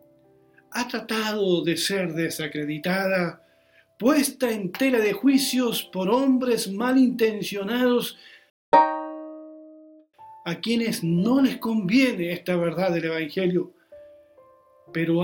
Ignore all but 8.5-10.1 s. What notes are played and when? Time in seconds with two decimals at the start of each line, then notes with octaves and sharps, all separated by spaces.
8.73 D#4 C#5 G5 A#5